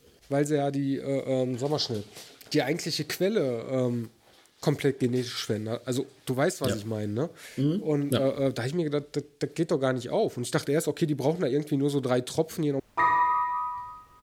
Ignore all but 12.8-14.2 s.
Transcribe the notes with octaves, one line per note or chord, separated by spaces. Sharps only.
B5 D6 D#6 A#6 C7